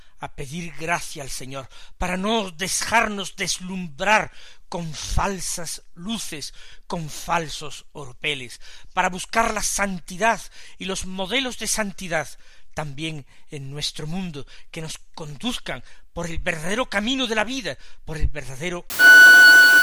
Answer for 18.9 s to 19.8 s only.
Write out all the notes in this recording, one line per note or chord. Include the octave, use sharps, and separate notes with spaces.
F#6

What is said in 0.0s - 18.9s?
a pedir gracia al Señor para no dejarnos deslumbrar con falsas luces, con falsos orpeles, para buscar la santidad y los modelos de santidad también en nuestro mundo, que nos conduzcan por el verdadero camino de la vida, por el verdadero